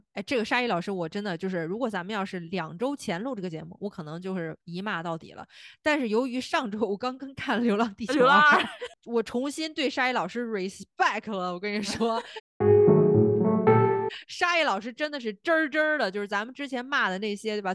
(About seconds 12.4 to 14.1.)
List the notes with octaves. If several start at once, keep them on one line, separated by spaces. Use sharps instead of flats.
G#2 F#4 G#4
D#3 F#3 A3
A2
F#3 A3
A#2 G4 A4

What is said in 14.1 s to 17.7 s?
沙溢老师真的是真儿真儿的，就是咱们之前骂的那些，对吧？